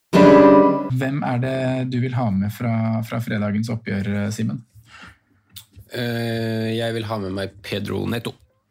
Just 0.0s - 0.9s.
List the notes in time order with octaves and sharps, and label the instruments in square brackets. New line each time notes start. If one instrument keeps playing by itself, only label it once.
[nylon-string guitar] D3 G3 G#3 C#4 D4 B4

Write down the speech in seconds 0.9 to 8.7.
Hvem er det du vil ha med fra, fra fredagens oppgjør, eh, Simen? Eh, jeg vil ha med meg Pedro Netto.